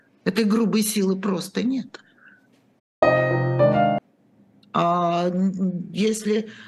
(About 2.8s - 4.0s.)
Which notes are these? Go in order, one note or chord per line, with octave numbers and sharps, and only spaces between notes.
C3 F3 C4 D#4 D#5
C3 F3 C4 D#4
D#3 G#3 D4 D5
F5